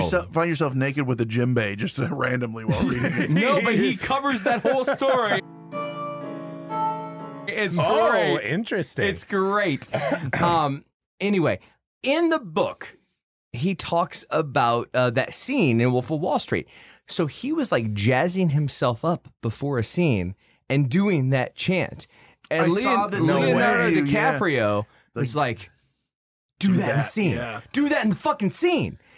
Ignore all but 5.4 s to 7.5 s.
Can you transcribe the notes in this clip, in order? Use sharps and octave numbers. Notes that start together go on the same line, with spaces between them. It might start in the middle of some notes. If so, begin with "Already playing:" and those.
Already playing: C#3 E3 A3
C#3 E3 A3 D5
E3 G#3 C#4
E3 G#3 C#4 A4
D3 G#3 C#4